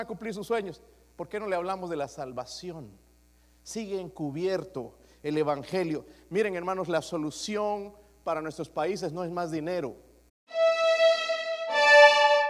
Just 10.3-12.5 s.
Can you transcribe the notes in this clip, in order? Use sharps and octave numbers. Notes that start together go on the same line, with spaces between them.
E5
D5 A5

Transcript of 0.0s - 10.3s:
a cumplir sus sueños. ¿Por qué no le hablamos de la salvación? Sigue encubierto el evangelio. Miren, hermanos, la solución para nuestros países no es más dinero.